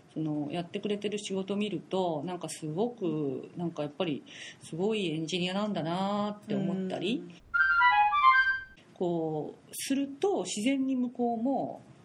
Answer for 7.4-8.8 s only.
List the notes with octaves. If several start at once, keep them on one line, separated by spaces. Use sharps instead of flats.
F6
G6
F6
B5
G#5
D6
C6
G6